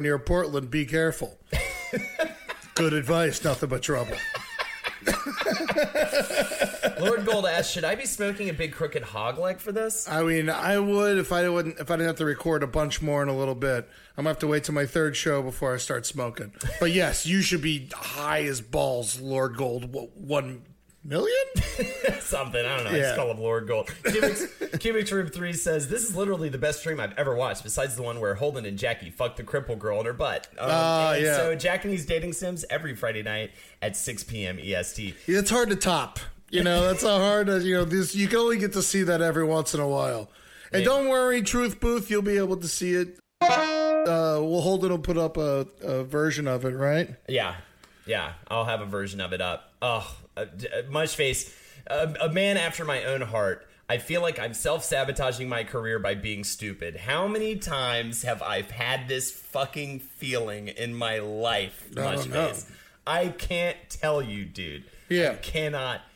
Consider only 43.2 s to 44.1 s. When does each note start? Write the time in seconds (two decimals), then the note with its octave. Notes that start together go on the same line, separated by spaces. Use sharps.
43.41 F4
43.49 B3
43.57 D#4